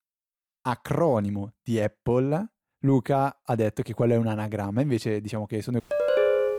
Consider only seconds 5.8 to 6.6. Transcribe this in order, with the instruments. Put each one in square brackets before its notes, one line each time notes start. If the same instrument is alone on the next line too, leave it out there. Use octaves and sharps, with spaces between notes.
[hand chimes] D5
B4
C5
G#4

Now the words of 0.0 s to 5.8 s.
acronimo di Apple, Luca ha detto che quello è un anagramma, invece diciamo che sono